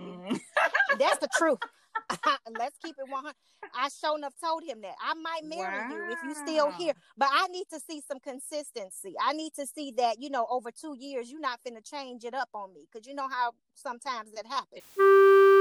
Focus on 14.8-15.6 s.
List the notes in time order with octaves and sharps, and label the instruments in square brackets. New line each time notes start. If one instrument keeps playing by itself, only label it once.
[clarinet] G4